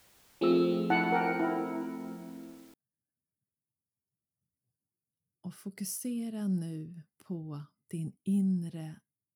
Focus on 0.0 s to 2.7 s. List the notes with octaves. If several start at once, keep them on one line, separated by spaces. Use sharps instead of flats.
F3 A3 C4 G#4 E6
E4 F#5 A5
A#4 G5
E4